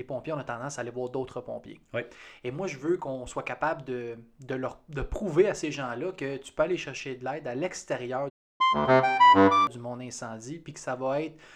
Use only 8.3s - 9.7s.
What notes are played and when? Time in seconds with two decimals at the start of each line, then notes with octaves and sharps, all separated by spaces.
8.61 C6
8.73 D2
8.87 C3
9.03 G5
9.20 B5
9.34 G2
9.51 D6